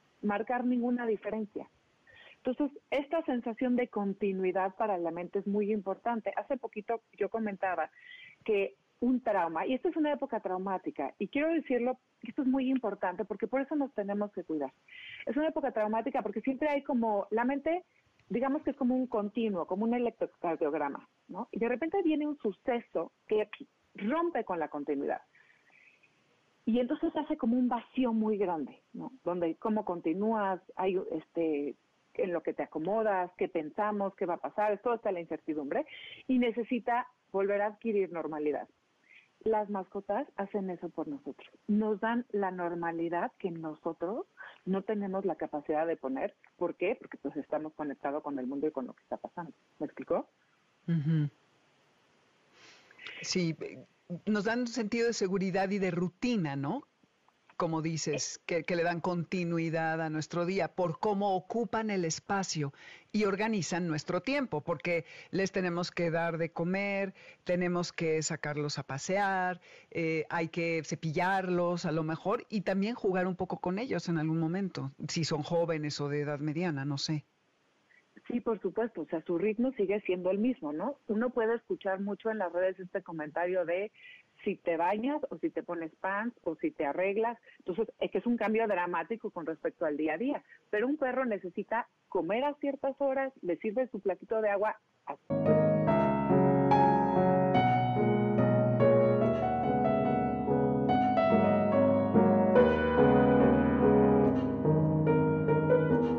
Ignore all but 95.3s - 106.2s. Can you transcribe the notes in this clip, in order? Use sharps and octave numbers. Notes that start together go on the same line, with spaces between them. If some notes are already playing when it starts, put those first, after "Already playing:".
Already playing: G#1 G#2 D#3 A#3 C#5
G#2 D#3 A#3 D#5
C#2 E5
C#3 F#3
C#2 G#5
C#3 F#3
B1 F#5
A#2 G#3
B1 D#5
A#2 G#3 C#5
D#2 E5
F#5
C#3 G#3 B3 F#5
E5
D#2 F#5
C#3 G#3 B3
G#1 F#5
E5
G#2 F#3 A#3
D#5
G#1 C#5
G#2 F#3 A#3
D#2 B4
C#3 G#3 B3
D#2
C#3 G#3 B3
G#1
F#2 D#3
G#1 A#4
F#2 D#3 A#4
B4
E2 A#4